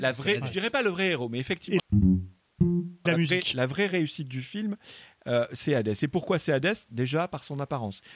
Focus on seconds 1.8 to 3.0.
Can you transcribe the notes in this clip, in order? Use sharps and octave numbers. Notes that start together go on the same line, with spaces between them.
G#2
F#2
F3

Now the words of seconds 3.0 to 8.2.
Et la musique. la vraie réussite du film, euh, c'est Hadès. Et pourquoi c'est Hadès? Déjà par son apparence,